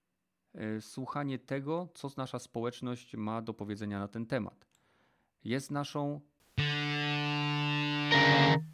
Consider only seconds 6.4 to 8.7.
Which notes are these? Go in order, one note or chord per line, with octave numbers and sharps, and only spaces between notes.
D3
C#3 A#4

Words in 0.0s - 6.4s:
słuchanie tego, co nasza społeczność ma do powiedzenia na ten temat jest naszą